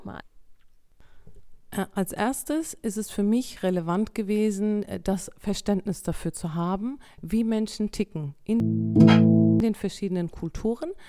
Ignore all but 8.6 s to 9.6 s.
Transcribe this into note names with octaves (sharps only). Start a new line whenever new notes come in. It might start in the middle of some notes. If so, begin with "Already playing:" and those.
Already playing: A2 E3
A2 E3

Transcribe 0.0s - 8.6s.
mal. Äh, als erstes ist es für mich relevant gewesen, äh, das Verständnis dafür zu haben, wie Menschen ticken in